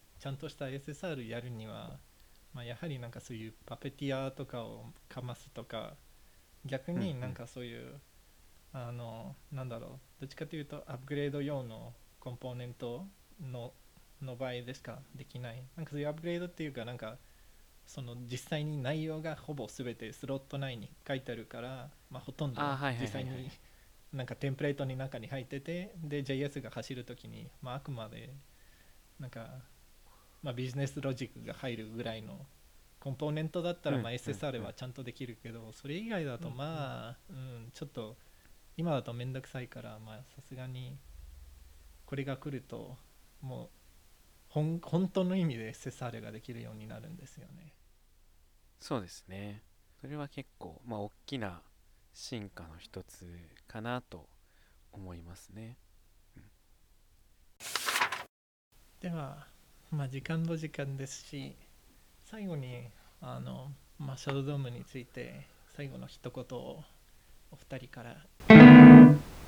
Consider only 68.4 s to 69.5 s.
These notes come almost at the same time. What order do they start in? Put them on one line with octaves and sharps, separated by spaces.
A3 D#3 B3 D3